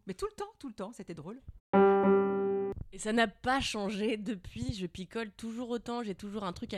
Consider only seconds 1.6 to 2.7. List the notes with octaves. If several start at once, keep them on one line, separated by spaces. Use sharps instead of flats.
G3
G3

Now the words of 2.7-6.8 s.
Et ça n'a pas changé depuis, je picole toujours autant, j'ai toujours un truc à